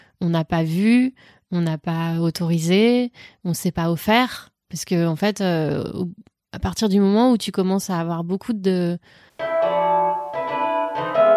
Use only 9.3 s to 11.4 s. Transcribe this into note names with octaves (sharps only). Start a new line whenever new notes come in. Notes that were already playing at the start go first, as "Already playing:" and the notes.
E4 G5
F3 E4 F#4 D5
E4 B4
D4 E4 B4
E3 D#4 C5
G#3 B3 E5 F5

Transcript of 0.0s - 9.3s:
on n'a pas vu, on n'a pas autorisé, on s'est pas offert, parce que en fait, euh, à partir du moment où tu commences à avoir beaucoup de